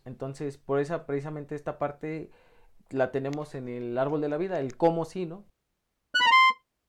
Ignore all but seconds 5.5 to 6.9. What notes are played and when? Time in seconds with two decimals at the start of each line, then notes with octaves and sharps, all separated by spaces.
6.15 F#6
6.20 B5
6.26 A#5
6.31 C6